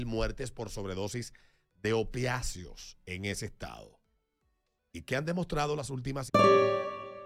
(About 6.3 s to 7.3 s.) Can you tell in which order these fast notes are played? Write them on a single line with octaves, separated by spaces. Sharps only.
D5 C#5 G4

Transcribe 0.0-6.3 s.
muertes por sobredosis de opiáceos en ese estado. ¿Y qué han demostrado las últimas